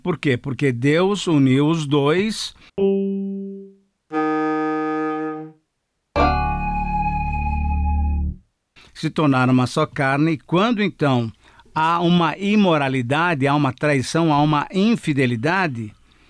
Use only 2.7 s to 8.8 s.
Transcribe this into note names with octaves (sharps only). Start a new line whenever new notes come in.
G3
D#3
D1 D4 F#4 F5 G#5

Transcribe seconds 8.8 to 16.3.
se tornaram uma só carne, e quando então há uma imoralidade, há uma traição, há uma infidelidade,